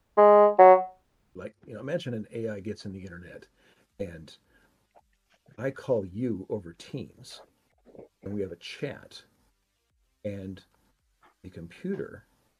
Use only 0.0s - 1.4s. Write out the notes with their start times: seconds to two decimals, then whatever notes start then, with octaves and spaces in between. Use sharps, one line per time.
0.17 G#3
0.58 F#3